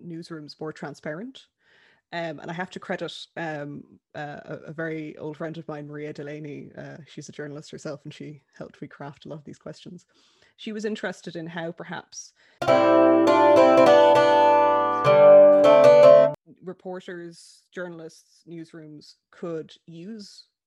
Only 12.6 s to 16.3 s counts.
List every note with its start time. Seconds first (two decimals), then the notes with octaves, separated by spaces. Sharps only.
12.62 F4
12.67 A2 G3 C4 E4
13.27 D4 F4
13.56 C4 E4
13.77 C4
13.86 B3 D4
14.15 B3 D4
15.05 D3 G3
15.64 A3 C4
15.84 B3 D4
16.03 A3 C4